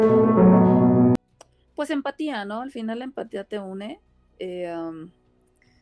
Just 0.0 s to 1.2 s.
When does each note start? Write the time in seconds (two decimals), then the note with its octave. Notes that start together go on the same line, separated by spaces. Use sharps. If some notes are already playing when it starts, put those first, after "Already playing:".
Already playing: A3
0.09 B2
0.24 A3
0.37 F#3
0.52 B2
0.67 B2
0.80 B2
0.96 B2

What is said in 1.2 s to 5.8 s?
Pues empatía, ¿no? Al final la empatía te une. Eh, um,